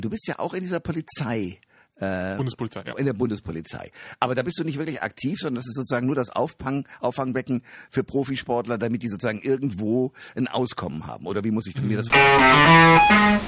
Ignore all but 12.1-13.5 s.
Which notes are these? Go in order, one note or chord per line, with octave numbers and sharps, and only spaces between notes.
C#3
C3
D3
E3
G#5
G#3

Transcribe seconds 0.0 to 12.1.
Du bist ja auch in dieser Polizei äh, Bundespolizei, ja. In der Bundespolizei. Aber da bist du nicht wirklich aktiv, sondern das ist sozusagen nur das Auffang, Auffangbecken für Profisportler, damit die sozusagen irgendwo ein Auskommen haben. Oder wie muss ich mir das mhm.